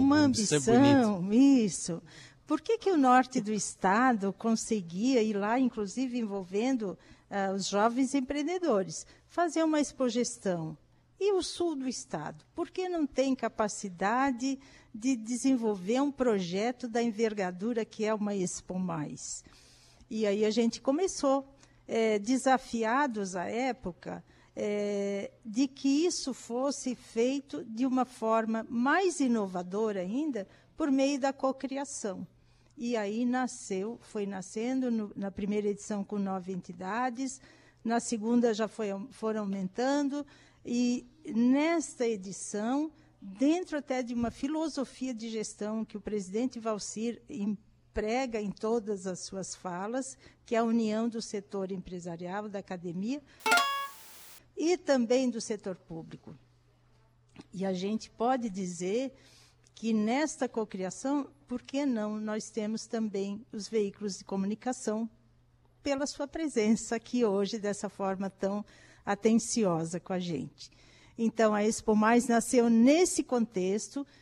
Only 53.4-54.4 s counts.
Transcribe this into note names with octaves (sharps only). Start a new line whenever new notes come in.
A4
F5
C#5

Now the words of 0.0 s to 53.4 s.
Uma ambição, ambição isso. Por que, que o norte do estado conseguia ir lá, inclusive envolvendo uh, os jovens empreendedores, fazer uma expogestão? E o sul do estado? Por que não tem capacidade de desenvolver um projeto da envergadura que é uma Expo Mais? E aí a gente começou, é, desafiados à época, é, de que isso fosse feito de uma forma mais inovadora ainda, por meio da cocriação. E aí nasceu, foi nascendo no, na primeira edição com nove entidades, na segunda já foi, foram aumentando, e nesta edição, dentro até de uma filosofia de gestão que o presidente Valcir prega em todas as suas falas, que é a união do setor empresarial, da academia